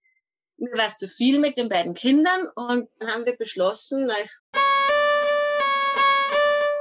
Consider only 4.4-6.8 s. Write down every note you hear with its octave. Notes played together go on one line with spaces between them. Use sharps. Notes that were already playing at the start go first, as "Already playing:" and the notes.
C#5
D5
D5
C#5
C#5
D5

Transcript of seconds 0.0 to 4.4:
mir war es zu viel mit den beiden Kindern und dann haben wir beschlossen, nach